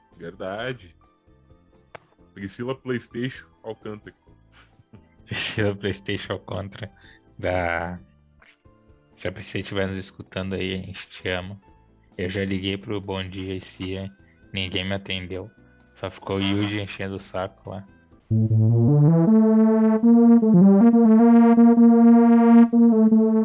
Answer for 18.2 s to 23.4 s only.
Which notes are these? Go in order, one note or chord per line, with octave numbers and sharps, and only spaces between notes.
A2
A2
A#2
D3
E3
A3
A#3
A3
F3
G3
A#3
A#3
A3
A#3
A#3
A#3
A#3
A3
A3